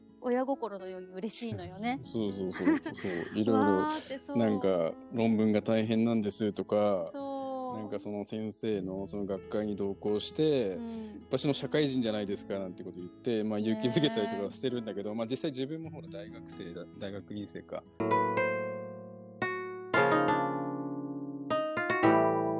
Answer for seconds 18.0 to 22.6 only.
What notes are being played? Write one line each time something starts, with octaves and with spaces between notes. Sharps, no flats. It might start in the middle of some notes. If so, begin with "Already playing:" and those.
Already playing: A2 F#3 A#3
B4
C5
F#4
C#3 F3 A#3 C#4 F4
D#4
D4
D#4
F4
F#4
A2 E3 G3 G4